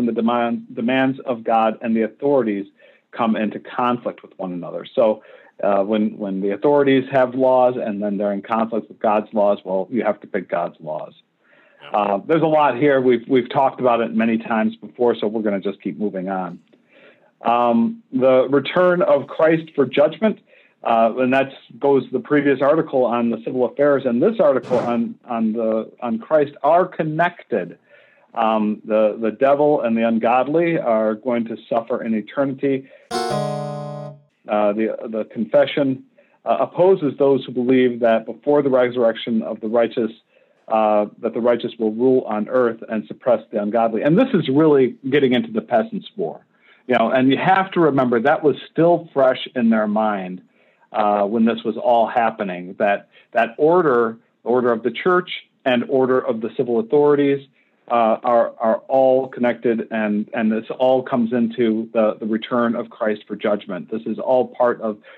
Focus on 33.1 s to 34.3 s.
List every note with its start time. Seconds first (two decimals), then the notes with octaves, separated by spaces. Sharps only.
33.11 A#3 F4 F#4 A4
33.30 D3 G#3